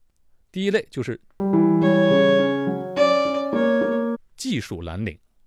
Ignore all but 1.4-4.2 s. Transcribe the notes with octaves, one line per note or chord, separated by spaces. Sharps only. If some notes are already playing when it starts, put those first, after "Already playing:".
Already playing: G3
E3
G3 C#5
C#3
C#4
F#3
C#4 D5
C#4
A#3 C#5
A#3